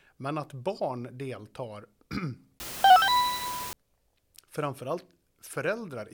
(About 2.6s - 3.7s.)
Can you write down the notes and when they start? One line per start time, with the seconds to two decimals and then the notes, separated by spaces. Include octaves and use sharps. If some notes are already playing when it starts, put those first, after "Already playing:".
2.84 G5
2.90 F#5
2.96 E6
3.02 G5
3.08 B5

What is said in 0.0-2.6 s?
men att barn deltar,